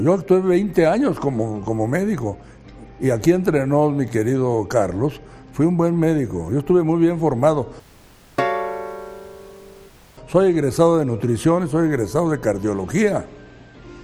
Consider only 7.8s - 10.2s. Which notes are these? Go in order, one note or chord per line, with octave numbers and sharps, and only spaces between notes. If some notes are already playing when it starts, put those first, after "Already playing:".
G3 F#4 A4 C#5 F5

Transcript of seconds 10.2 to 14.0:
Soy egresado de nutrición y soy egresado de cardiología.